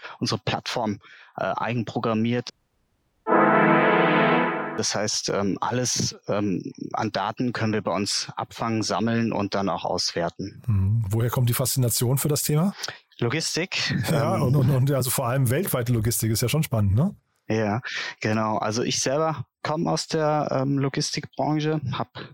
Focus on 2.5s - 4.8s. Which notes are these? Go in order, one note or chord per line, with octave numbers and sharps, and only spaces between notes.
D#3 F3 G#3 B3 E4 A4